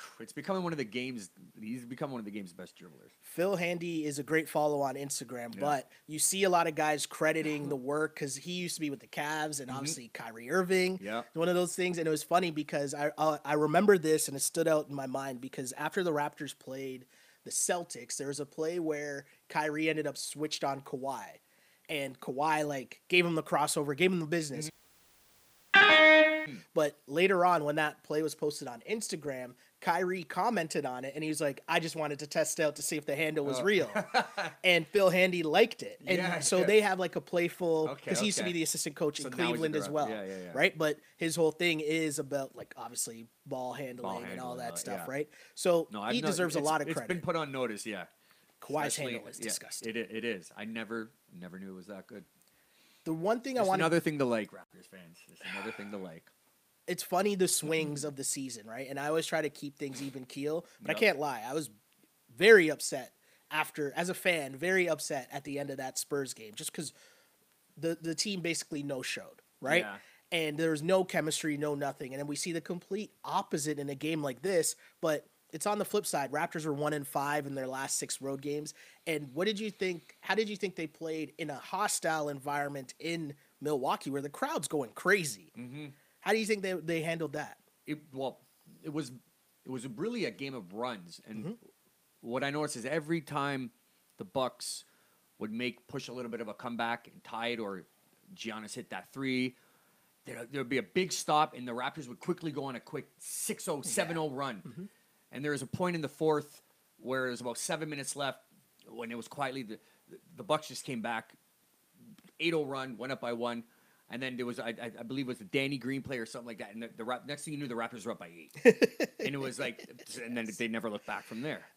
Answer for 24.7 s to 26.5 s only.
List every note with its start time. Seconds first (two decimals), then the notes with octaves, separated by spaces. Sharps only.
25.75 G4
25.82 G#4
25.89 D#4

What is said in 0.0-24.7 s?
it's becoming one of the games. He's become one of the game's best dribblers. Phil Handy is a great follow on Instagram, Yeah. but you see a lot of guys crediting the work because he used to be with the Cavs and obviously Kyrie Irving. Mm-hmm. Yeah. one of those things, and it was funny because I I, I remember this and it stood out in my mind because after the Raptors played the Celtics, there was a play where Kyrie ended up switched on Kawhi. And Kawhi like gave him the crossover, gave him the business.